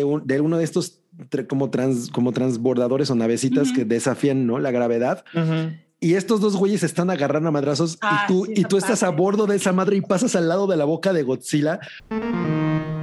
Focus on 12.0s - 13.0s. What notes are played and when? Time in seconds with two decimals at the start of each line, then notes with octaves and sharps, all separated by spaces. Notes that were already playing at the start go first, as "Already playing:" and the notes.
12.11 A3
12.22 A#3
12.33 F3
12.44 D#3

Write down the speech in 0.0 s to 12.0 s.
un- de uno de estos como, trans, como transbordadores o navecitas Ujú. que desafían ¿no? la gravedad. Ujú. Y estos dos güeyes están agarrando a madrazos Ah, y tú, sí, y tú estás a bordo de esa madre y pasas al lado de la boca de Godzilla.